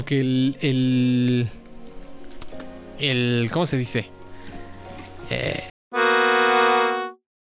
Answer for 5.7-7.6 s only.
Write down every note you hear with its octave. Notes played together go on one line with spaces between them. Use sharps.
A#3 B3 F#4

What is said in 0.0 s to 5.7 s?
que el. el. el ¿Cómo se dice? Eh,